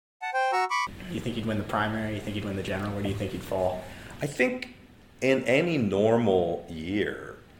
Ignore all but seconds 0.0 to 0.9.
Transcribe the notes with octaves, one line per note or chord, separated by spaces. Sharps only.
F#5 A5
C5 G5
F#4 A#5 C#6 E6
B5 C#6 D6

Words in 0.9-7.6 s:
you think you'd win the primary? You think you'd win the general? Where do you think you'd fall? I think in any normal year,